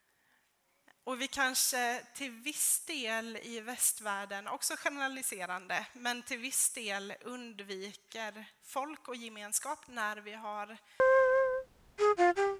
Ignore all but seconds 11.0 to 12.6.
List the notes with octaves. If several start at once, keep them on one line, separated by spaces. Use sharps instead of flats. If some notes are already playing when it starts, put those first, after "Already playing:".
Already playing: C5
G#4
F4
G4